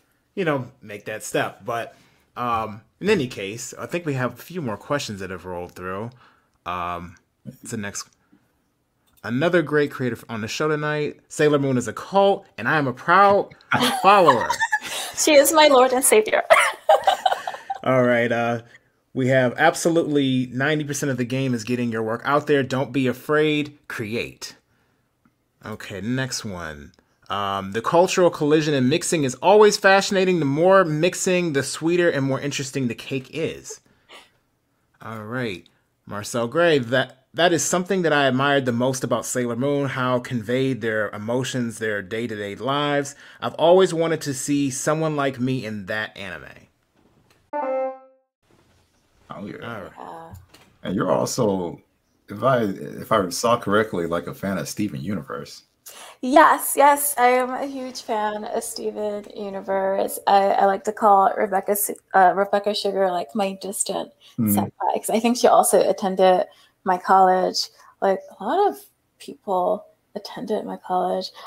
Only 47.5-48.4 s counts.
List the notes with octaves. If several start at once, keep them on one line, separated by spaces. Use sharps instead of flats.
D4
C4